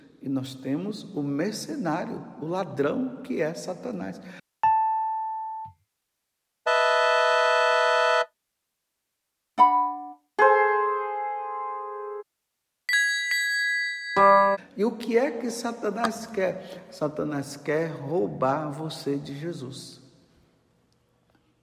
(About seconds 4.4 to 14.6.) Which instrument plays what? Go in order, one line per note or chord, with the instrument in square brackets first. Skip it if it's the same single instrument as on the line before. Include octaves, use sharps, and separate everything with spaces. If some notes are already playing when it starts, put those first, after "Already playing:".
[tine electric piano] A5
[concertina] B4 D#5 E5 A5
[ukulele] D4 F#5 B5
[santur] G#4 A4 C5 [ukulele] B4
[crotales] G#6 B6
B6
[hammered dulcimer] G3